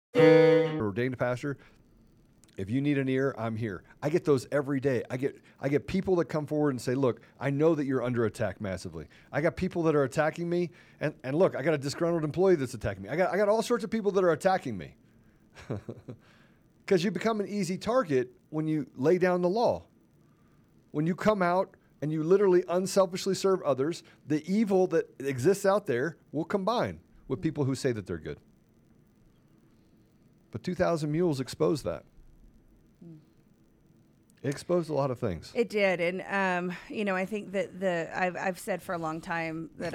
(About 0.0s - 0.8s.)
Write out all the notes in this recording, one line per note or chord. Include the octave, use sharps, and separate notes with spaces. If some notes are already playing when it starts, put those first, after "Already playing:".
D#3 B4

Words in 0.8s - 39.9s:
or ordained pastor. If you need an ear, I'm here." I get those every day. I get I get people that come forward and say, "Look, I know that you're under attack massively. I got people that are attacking me and and look, I got a disgruntled employee that's attacking me. I got I got all sorts of people that are attacking me." Because you become an easy target when you lay down the law. When you come out and you literally unselfishly serve others, the evil that exists out there will combine with people who say that they're good. But 2,000 Mules exposed that. It exposed a lot of things. It did, and um, you know, I think that the I've I've said for a long time that